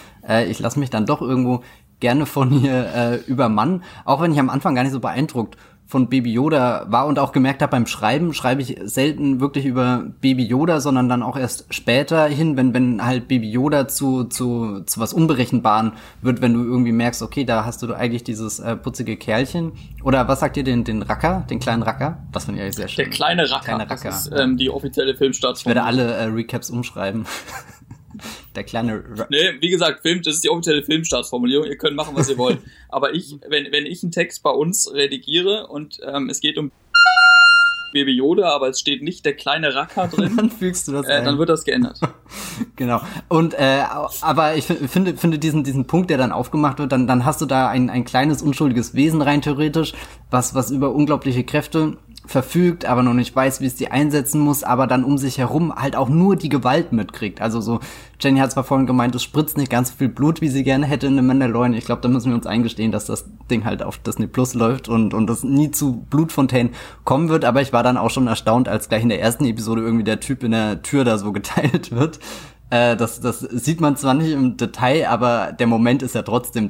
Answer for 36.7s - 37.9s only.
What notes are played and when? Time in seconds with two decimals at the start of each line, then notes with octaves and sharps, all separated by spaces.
36.95 F6
37.06 F#5
37.17 F6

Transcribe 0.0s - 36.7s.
äh, ich lasse mich dann doch irgendwo gerne von ihr äh, übermannen, auch wenn ich am Anfang gar nicht so beeindruckt von Baby Yoda war und auch gemerkt habe beim Schreiben, schreibe ich selten wirklich über Baby Yoda, sondern dann auch erst später hin, wenn, wenn halt Baby Yoda zu, zu, zu was Unberechenbaren wird, wenn du irgendwie merkst, okay, da hast du eigentlich dieses äh, putzige Kerlchen. Oder was sagt ihr den, den Racker, den kleinen Racker? Das finde ich eigentlich sehr schön. Der kleine Racker, kleine Racker. das ist ähm, die offizielle Filmstarts. Ich werde alle äh, Recaps umschreiben. Der kleine. nee, wie gesagt, Film, das ist die offizielle Filmstartsformulierung. Ihr könnt machen, was ihr wollt. Aber ich, wenn, wenn ich einen Text bei uns redigiere und ähm, es geht um